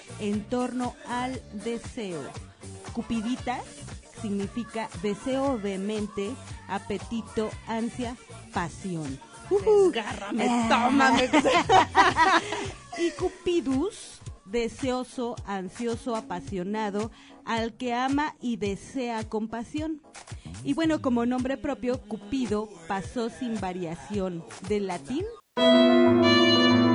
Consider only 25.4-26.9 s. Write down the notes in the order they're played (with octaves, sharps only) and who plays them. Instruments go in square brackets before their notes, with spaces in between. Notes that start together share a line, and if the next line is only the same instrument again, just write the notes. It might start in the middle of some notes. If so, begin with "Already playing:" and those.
[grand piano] B3 [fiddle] E5
[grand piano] F4
F4
A2
[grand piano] A2 [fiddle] D5
[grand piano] F4
B3
A2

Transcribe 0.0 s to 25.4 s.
en torno al deseo. Cupidita significa deseo vehemente, apetito, ansia, pasión. Desgárrame, tómame. Y Cupidus, deseoso, ansioso, apasionado, al que ama y desea compasión. Y bueno, como nombre propio, Cupido pasó sin variación del latín